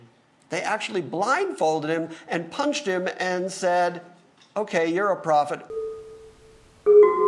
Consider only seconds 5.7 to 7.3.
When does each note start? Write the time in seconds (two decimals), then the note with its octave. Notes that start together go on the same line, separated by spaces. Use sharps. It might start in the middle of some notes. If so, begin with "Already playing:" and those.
Already playing: A4
6.86 G#4
7.03 F#4